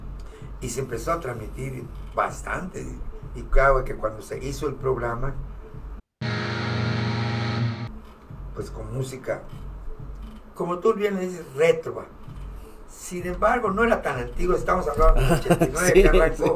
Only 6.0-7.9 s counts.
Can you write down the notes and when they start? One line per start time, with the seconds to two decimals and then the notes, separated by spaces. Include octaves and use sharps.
6.22 A#2 G#3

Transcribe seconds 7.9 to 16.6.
pues con música, como tú bien dices, retro. Sin embargo, no era tan antiguo, estamos hablando del 89 Sí, que arrancó.